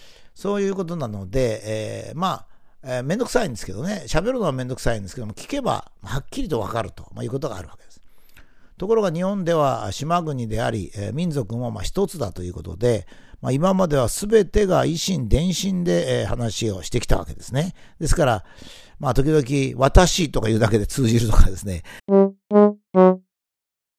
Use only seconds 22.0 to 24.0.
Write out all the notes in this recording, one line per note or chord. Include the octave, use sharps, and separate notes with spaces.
G3
G#3
F#3